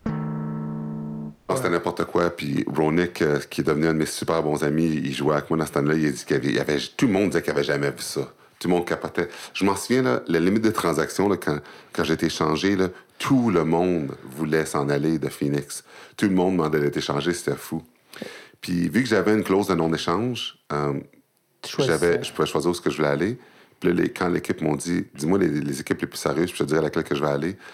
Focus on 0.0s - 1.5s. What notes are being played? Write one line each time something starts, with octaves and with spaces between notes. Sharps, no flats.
D#3 A3